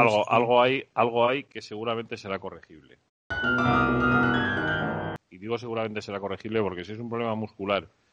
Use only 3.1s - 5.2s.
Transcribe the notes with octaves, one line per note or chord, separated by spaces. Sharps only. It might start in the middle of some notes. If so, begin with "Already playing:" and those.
F#6
B2 F6
D6 E6
C2
D#6 F6
B2
D#6 F6
C2 D#6 F6
E6 F#6
G2 G#6
G6
D#3 F#6
F6 G6
A1